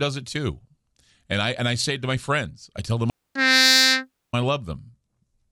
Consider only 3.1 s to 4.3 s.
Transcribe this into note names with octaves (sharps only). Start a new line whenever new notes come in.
C4